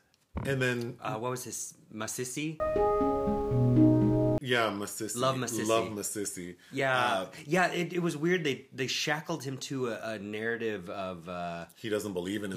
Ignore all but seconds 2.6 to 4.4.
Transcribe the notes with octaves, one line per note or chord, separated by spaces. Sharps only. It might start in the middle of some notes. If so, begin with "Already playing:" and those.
Already playing: D#5
G#4
C#4
G#3
B2
D#4
G#3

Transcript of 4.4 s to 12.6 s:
Yeah, Masisi. Love Masisi. Love Masisi. Yeah, Uh, yeah. It, it was weird. They they shackled him to a, a narrative of uh, he doesn't believe in himself.